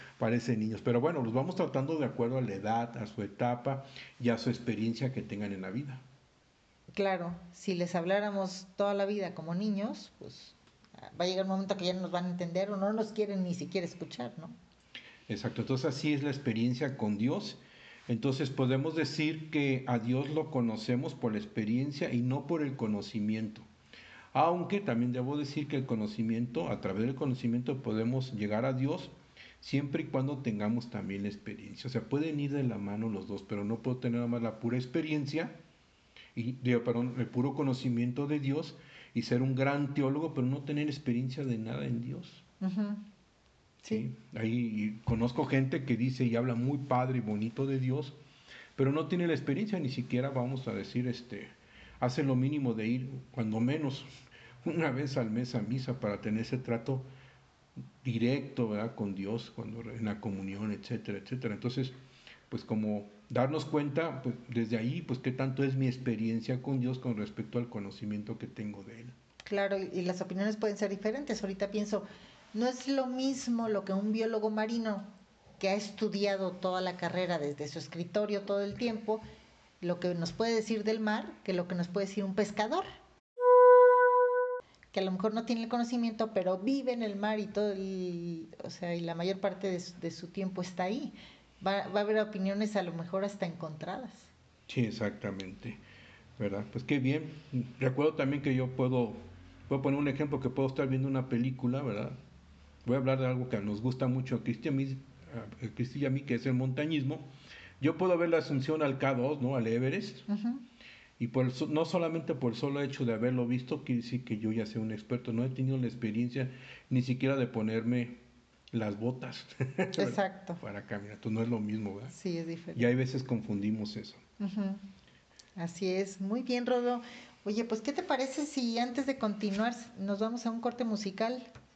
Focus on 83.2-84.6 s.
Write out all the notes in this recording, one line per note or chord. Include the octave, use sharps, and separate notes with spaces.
B4